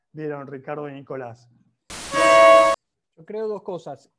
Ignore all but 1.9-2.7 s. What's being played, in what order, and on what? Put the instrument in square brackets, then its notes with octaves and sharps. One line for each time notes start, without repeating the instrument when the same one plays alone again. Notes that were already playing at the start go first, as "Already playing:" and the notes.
[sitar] D#4 E4 B4 [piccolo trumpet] C#5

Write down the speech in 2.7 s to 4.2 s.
Yo creo dos cosas.